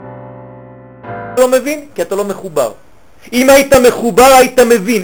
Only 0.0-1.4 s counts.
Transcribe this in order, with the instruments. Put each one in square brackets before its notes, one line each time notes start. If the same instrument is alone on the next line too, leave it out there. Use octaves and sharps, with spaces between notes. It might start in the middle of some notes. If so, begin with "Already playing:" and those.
Already playing: [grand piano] B1 B2 G3 C4
A1 A2 G3 B3 F4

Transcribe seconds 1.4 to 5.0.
לא מבין? כי אתה לא מחובר. אם היית מחובר היית מבין,